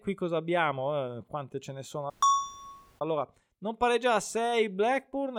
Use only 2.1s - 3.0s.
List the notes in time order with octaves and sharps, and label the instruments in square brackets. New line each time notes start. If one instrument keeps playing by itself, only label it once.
[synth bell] C#6